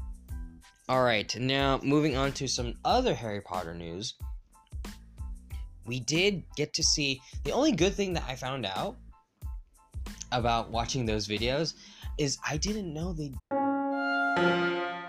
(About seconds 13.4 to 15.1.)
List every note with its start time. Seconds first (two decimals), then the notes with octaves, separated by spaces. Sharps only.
13.51 C#4
13.94 F5
14.36 F3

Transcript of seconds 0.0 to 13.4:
All right, now moving on to some other Harry Potter news. We did get to see the only good thing that I found out about watching those videos is I didn't know they,